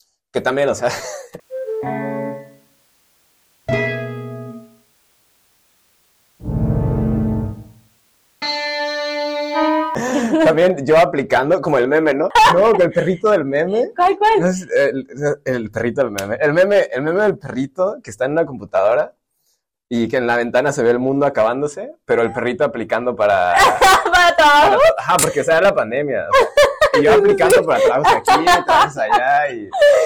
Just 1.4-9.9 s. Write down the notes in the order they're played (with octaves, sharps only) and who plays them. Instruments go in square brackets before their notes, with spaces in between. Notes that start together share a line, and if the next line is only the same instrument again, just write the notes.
[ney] C5
A4
[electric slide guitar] C#3 A3 [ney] F#5
[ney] C#5
[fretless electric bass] B2 A#3 [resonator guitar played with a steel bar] G#4 E5
[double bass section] F1 A#1 G#2 D#3 A3
[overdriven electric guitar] D4
[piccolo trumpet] D#4 [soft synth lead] B5